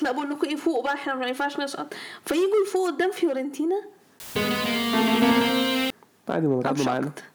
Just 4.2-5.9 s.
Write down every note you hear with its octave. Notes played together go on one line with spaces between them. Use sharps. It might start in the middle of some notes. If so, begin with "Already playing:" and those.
G#3 B3
B3
A#3
A3
A3
A#3 B3
C4
C4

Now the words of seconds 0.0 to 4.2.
لا بقول لكم إيه فوق بقى. إحنا ما ينفعش نسقط. فيجوا يفوقوا قدام فيورنتينا؟